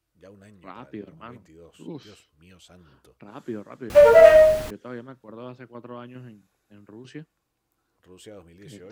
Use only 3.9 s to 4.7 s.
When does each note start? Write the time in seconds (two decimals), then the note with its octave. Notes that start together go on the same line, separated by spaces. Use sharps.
3.95 D5
4.04 A#4
4.14 E5
4.23 D#5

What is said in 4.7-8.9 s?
Yo todavía me acuerdo de hace cuatro años en, en Rusia. Rusia que 2018.